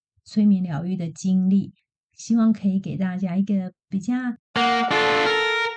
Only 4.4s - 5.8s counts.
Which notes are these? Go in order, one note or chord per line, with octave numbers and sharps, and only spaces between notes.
A#3 F#5
D4 F4 A4
A#4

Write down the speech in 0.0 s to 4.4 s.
催眠疗愈的经历，希望可以给大家一个比较